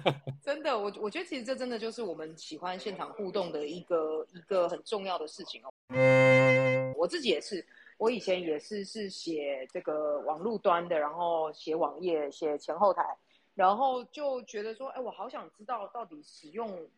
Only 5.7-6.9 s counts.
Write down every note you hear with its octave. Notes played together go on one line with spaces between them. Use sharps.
C3 C5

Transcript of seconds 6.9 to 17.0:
我自己也是，我以前也是是写这个网络端的，然后写网页、写前后台，然后就觉得说，哎，我好想知道到底使用